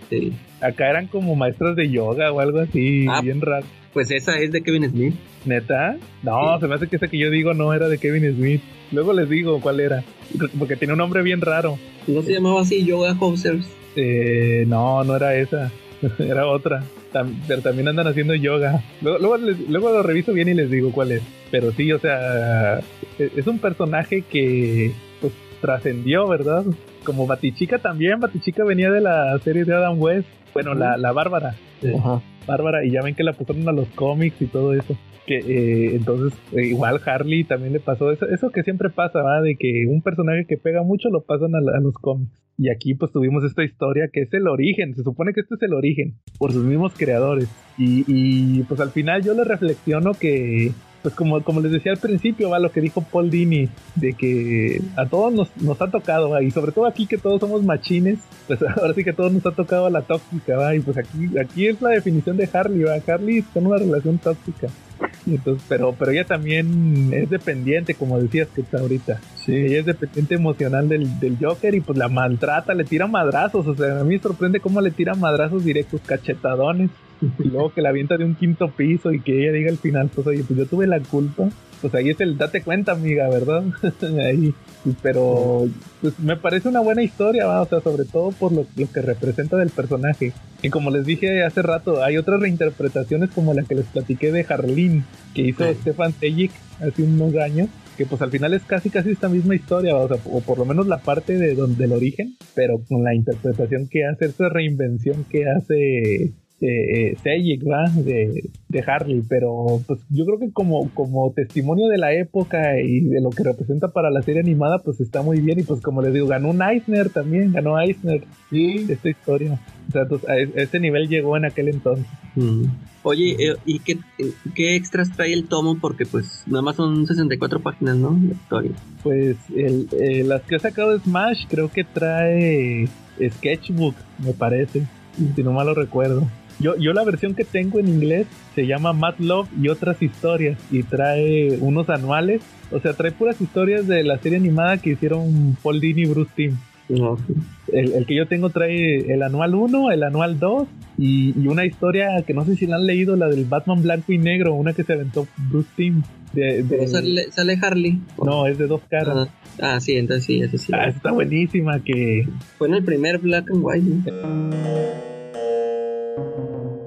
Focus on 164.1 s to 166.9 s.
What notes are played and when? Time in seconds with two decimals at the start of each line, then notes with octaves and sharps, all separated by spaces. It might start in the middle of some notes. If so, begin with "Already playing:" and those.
Already playing: F#2
164.24 D#3
164.52 B2
164.64 A#2
164.76 B2
165.34 A#2
166.17 C#3
166.38 C3
166.54 C3
166.58 B2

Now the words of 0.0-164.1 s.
Sí. Acá eran como maestras de yoga o algo así, Ah. bien raro. Pues esa es de Kevin Smith. ¿Neta? No, se me hace que esa que yo digo no era de Kevin Smith. Luego les digo cuál era. Porque tiene un nombre bien raro. No se llamaba así Yoga Hosers. Eh, no, no era esa. era otra. Tam- pero también andan haciendo yoga. Luego, luego, les- luego lo reviso bien y les digo cuál es. Pero sí, o sea, e- es un personaje que pues trascendió, ¿verdad? Como Batichica también. Batichica venía de la serie de Adam West. Bueno, la, la Bárbara. Bárbara, y ya ven que la pusieron a los cómics y todo eso. Que eh, entonces, eh, igual Harley también le pasó eso, eso que siempre pasa, ¿va? De que un personaje que pega mucho lo pasan a los cómics. Y aquí pues tuvimos esta historia que es el origen, se supone que este es el origen, por sus mismos creadores. Y, y, pues al final yo le reflexiono que, pues como, como les decía al principio, va lo que dijo Paul Dini, de que a todos nos, nos ha tocado, ¿va? y sobre todo aquí que todos somos machines, pues ahora sí que a todos nos ha tocado la tóxica, ¿va? y pues aquí, aquí es la definición de Harley, ¿va? Harley está en una relación tóxica. Entonces, pero, pero ella también es dependiente, como decías que está ahorita. Sí. Ella es dependiente emocional del, del Joker y pues la maltrata, le tira madrazos. O sea, a mí me sorprende cómo le tira madrazos directos, cachetadones. Y luego que la avienta de un quinto piso y que ella diga al final, pues oye, pues yo tuve la culpa. Pues ahí es el date cuenta, amiga, ¿verdad? ahí. Pero pues me parece una buena historia, ¿va? o sea, sobre todo por lo, lo que representa del personaje. Y como les dije hace rato, hay otras reinterpretaciones como la que les platiqué de Harleen, que hizo Sí. Stefan Sejic hace unos años, que pues al final es casi casi esta misma historia, ¿va? o sea, o por lo menos la parte de donde el origen, pero con la interpretación que hace, esa reinvención que hace eh, eh, Sejic, ¿va? De, de Harley, pero pues yo creo que como, como testimonio de la época y de lo que representa para la serie animada, pues está muy bien y pues como les digo, ganó un Eisner también, ganó Eisner Sí. esta historia. O sea, entonces, a a ese nivel llegó en aquel entonces. Mm. Oye, eh, ¿y qué, eh, qué extras trae el tomo? Porque pues nada más son 64 páginas, ¿no? La historia. Pues el, eh, las que ha sacado Smash creo que trae Sketchbook, me parece, si no mal lo recuerdo. Yo, yo la versión que tengo en inglés se llama Mad Love y otras historias y trae unos anuales, o sea, trae puras historias de la serie animada que hicieron Paul Dini y Bruce Timm. No. El, el que yo tengo trae el anual 1, el anual 2 y, y una historia que no sé si la han leído, la del Batman blanco y negro, una que se aventó Bruce Timm. De, de- sale, sale Harley. no, es de dos caras. Ah, ah, sí, entonces sí, ese sí. Ah, está buenísima que Fue en el primer Black and White, ¿no?